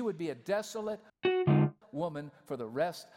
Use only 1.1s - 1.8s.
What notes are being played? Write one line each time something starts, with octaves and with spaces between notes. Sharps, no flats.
F#4
D3 G#3 D#4 F4